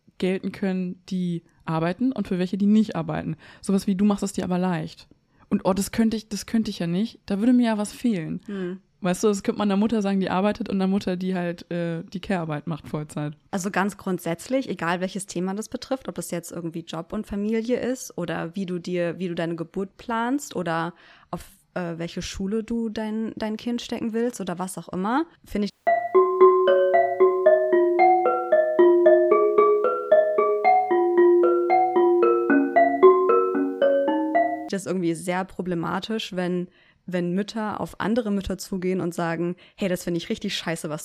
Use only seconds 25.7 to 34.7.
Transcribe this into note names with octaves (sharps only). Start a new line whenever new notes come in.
F5
F#4
F#4
C#5
F5
F#4
D#5
F4
F#5
B4
D#5
F4
D#5
G#4
G#4
B4
D#5
G#4
F#5
F4
F4
B4
F#5
F4
A#4
C#4
F5
F#4
A#4
C#4
C#5
D#4
F5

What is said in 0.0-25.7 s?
gelten können, die arbeiten und für welche, die nicht arbeiten. Sowas wie du machst es dir aber leicht. Und oh, das könnte ich, das könnte ich ja nicht. Da würde mir ja was fehlen. Hm. Weißt du, das könnte man einer Mutter sagen, die arbeitet und einer Mutter, die halt äh, die Care-Arbeit macht Vollzeit. also ganz grundsätzlich, egal welches Thema das betrifft, ob das jetzt irgendwie Job und Familie ist oder wie du dir, wie du deine Geburt planst oder auf äh, welche Schule du dein, dein Kind stecken willst oder was auch immer, finde ich